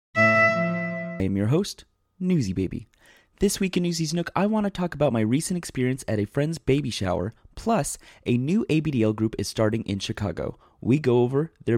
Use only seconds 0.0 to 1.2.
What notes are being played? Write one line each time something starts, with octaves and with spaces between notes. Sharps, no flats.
A2 E5
F3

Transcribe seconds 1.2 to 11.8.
am your host, Newsy Baby. This week in Newsy's Nook, I want to talk about my recent experience at a friend's baby shower, plus a new ABDL group is starting in Chicago. We go over their